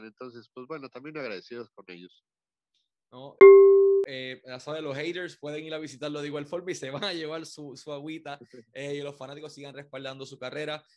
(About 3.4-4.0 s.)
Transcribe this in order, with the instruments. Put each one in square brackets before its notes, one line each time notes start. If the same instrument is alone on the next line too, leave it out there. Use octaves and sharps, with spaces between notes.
[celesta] G4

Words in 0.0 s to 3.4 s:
entonces, pues bueno, también agradecidos con ellos. ¿no?